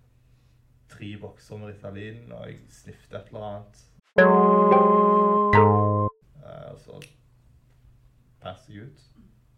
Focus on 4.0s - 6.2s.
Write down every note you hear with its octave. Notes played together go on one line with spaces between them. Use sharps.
F#3 G#3 A4 C#5 C6 G#6
G4 C5 G5
G#2 A4 A#5 B6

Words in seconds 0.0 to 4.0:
tre bokser med Ritalin, og jeg snifter et eller annet.